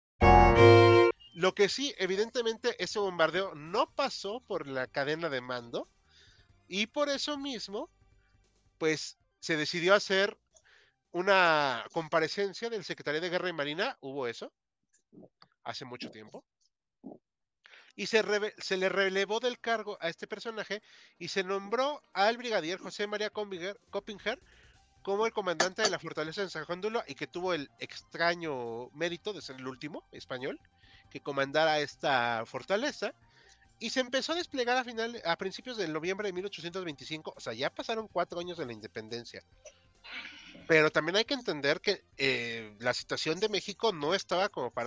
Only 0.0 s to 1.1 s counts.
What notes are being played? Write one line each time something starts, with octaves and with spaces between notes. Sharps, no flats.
F1 F#2 A#2 G3 C#5 F#5 G#5
G#2 C4 F4 A#4 C5